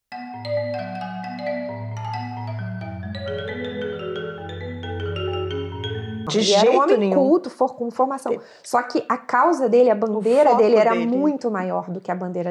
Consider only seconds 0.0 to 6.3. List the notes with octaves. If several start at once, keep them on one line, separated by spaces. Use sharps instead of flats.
B3 F#5
A2
D5
B3
F#5
F#3 E5
F#5
F#3 G#5
B3 F#5
D5
B3 E5
A2
A2
A5
G#5
B3 F#5
A2
E5
F#3
F#2 E5
G#3
C#5
E3 G#4
A4
B3 B4
B4
G#3
G#4
E3
F#4
E3 A4
F#2
B4
B3
F#2 A4
G#4
E3
F#4
F#2
F#4
C#4 G#4
A2
A4
A3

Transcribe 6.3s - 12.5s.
de ele jeito era um homem nenhum. culto, for, com formação. Só que a causa dele, a bandeira dele era dele. muito maior do que a bandeira